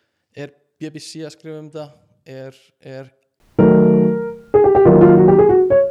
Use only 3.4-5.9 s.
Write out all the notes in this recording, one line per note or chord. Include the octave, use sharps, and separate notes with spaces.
D#3 F#3 A3 A#4
G#4
G4
G4
D#3 F#3 A#3 F4
F4
F#4
G4
G#4
F#4
C#5